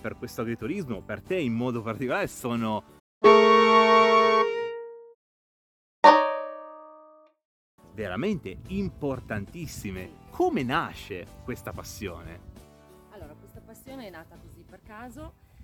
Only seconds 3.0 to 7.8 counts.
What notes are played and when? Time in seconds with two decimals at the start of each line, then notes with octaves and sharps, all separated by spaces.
3.24 A3 G#4 A#4 C#6
6.04 D#4 A#4 C#5 D5 A#5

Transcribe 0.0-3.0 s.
per questo agriturismo, per te in modo particolare, sono